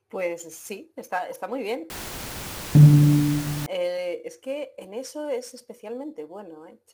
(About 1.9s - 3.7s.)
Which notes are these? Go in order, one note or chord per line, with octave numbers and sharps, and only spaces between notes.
D3 C4 D4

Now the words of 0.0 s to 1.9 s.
Pues sí, está, está muy bien.